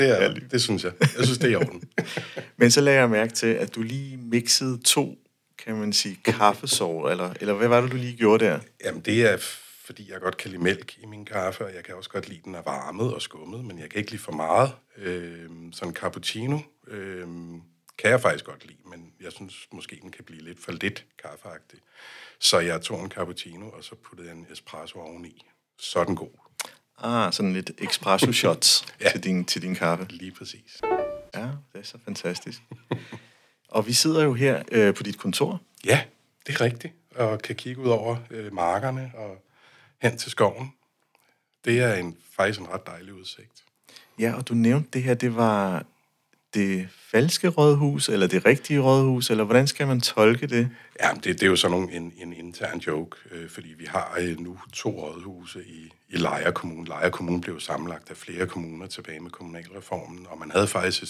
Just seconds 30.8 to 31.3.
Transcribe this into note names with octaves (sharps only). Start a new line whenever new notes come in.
A4
F#4
D5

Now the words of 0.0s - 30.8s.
Det, er, det synes jeg. Jeg synes, det er i orden. Men så lagde jeg mærke til, at du lige mixede to, kan man sige, kaffesår, eller, eller hvad var det, du lige gjorde der? Jamen, det er fordi jeg godt kan lide mælk i min kaffe, og jeg kan også godt lide, den er varmet og skummet, men jeg kan ikke lide for meget. Øh, sådan en cappuccino øh, kan jeg faktisk godt lide, men jeg synes måske, den kan blive lidt for lidt kaffeagtig. Så jeg tog en cappuccino, og så puttede en espresso oveni. Så den god. Ah, sådan lidt espresso shots ja. til, din, til din kaffe. Lige præcis.